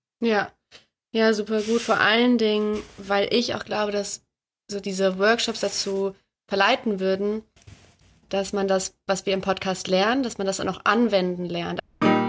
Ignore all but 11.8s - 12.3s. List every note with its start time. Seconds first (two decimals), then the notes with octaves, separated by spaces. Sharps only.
12.02 A#2 G3 D#4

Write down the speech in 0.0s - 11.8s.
Ja, ja, super gut. Vor allen Dingen, weil ich auch glaube, dass so diese Workshops dazu verleiten würden, dass man das, was wir im Podcast lernen, dass man das dann auch anwenden lernt.